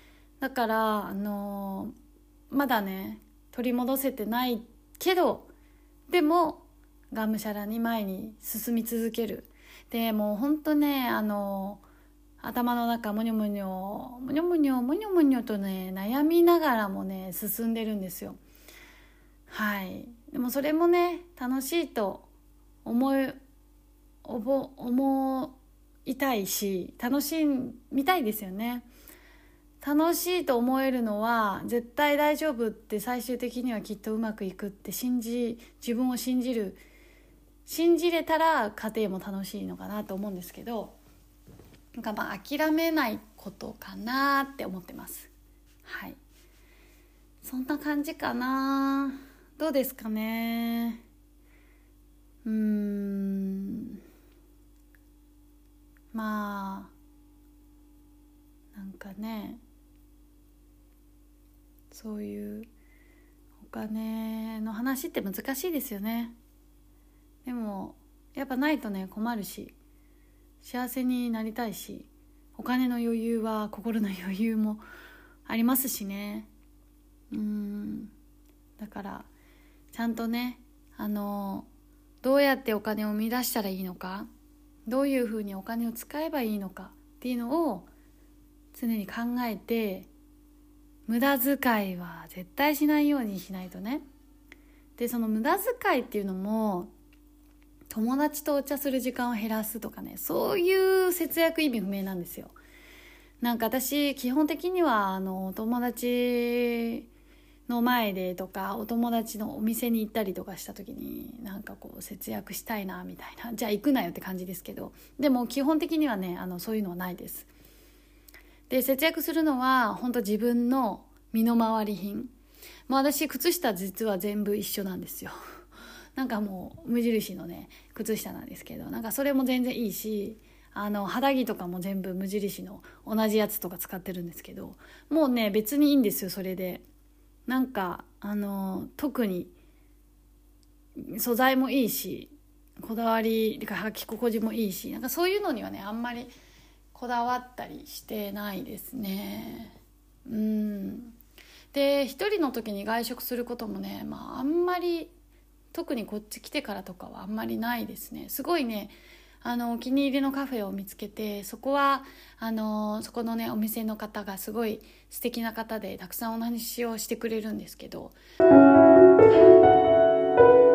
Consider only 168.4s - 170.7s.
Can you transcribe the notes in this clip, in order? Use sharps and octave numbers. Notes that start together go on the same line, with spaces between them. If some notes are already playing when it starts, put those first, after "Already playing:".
Already playing: E4 F#4
C#4
E4
F#4
A4
E4
F#4
F#5
E5
B4